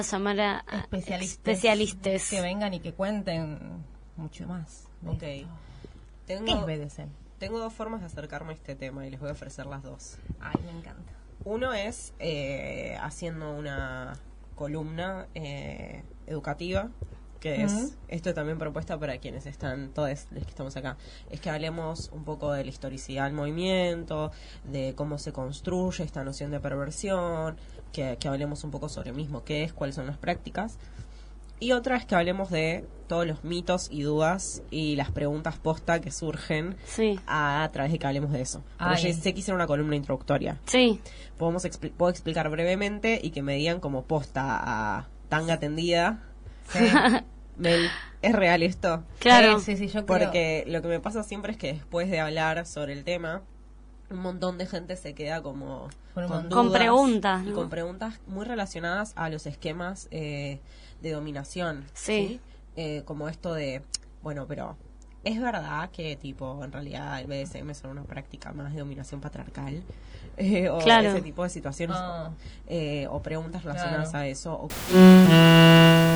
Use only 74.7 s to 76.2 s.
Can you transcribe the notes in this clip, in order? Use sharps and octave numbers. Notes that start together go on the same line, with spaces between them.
F#3
E3